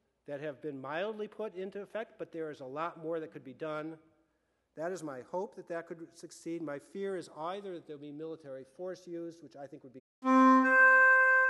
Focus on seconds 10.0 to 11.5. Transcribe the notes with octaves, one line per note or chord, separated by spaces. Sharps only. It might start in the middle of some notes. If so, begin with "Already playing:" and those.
C4
C5